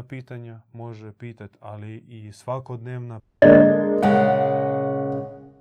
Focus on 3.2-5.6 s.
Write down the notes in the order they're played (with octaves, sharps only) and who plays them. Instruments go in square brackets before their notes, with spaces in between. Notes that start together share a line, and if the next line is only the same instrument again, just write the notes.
[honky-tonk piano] D3 G#3 A#3 [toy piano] D5 D#5
[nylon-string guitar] A#2 C#3 G#3 [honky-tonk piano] F#5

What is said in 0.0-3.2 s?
pitanja može pitati, ali i svakodnevna